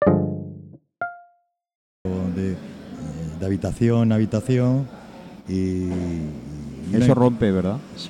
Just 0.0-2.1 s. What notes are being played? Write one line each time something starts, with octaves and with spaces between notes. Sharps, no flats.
D5
G2 D3 F3 G#3 D#5
F5